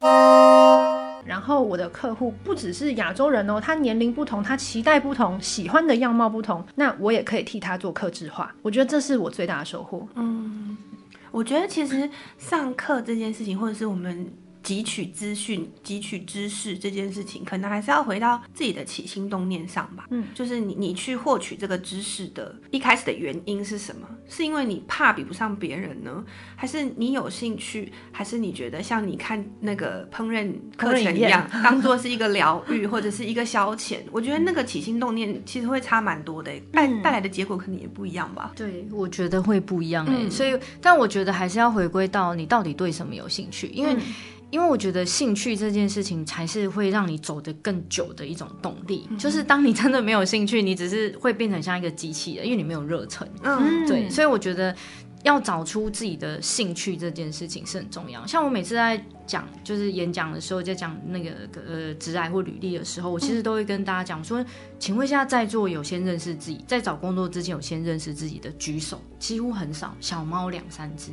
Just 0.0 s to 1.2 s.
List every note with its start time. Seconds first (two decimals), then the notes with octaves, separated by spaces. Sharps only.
0.03 C4 D#5 A#5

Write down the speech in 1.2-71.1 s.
然后我的客户不只是亚洲人哦，他年龄不同，他期待不同，喜欢的样貌不同，那我也可以替他做克制化。我觉得这是我最大的收获。嗯。我觉得其实上课这件事情，或者是我们。汲取资讯、汲取知识这件事情，可能还是要回到自己的起心动念上吧。嗯，就是你你去获取这个知识的一开始的原因是什么？是因为你怕比不上别人呢，还是你有兴趣，还是你觉得像你看那个烹饪课程一样， 当做是一个疗愈或者是一个消遣？我觉得那个起心动念其实会差蛮多的，带带来的结果可能也不一样吧。对，我觉得会不一样哎。所以，但我觉得还是要回归到你到底对什么有兴趣，因为。因为我觉得兴趣这件事情才是会让你走得更久的一种动力。嗯、就是当你真的没有兴趣，你只是会变成像一个机器人，因为你没有热忱。嗯，对，所以我觉得要找出自己的兴趣这件事情是很重要。像我每次在。讲就是演讲的时候，在讲那个呃职涯或履历的时候，我其实都会跟大家讲说，请问一下在座有先认识自己，在找工作之前有先认识自己的举手，几乎很少，小猫两三只。